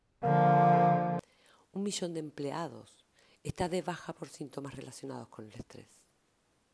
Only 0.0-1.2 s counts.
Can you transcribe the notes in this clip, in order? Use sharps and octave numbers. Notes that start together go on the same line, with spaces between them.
D3 F3 A#3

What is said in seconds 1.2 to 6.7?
un millón de empleados está de baja por síntomas relacionados con el estrés.